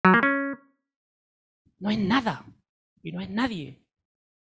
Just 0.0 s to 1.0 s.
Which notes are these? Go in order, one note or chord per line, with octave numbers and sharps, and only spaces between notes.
F#3
A#3
C#4